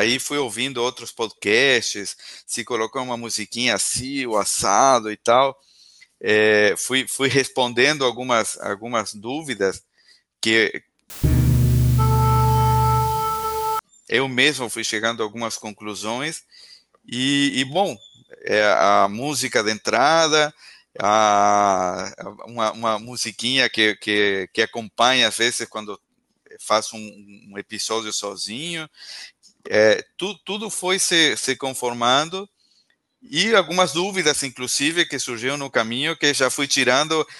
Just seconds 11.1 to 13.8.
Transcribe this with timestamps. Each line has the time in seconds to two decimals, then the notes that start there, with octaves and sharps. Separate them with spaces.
11.23 D2 B2 D#3
11.98 A4
13.43 A4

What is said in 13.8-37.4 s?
eu mesmo fui chegando a algumas conclusões. E, e bom, é, a música de entrada, a, uma, uma musiquinha que, que, que acompanha às vezes quando faço um, um episódio sozinho, é, tu, tudo foi se, se conformando e algumas dúvidas, inclusive, que surgiram no caminho, que já fui tirando.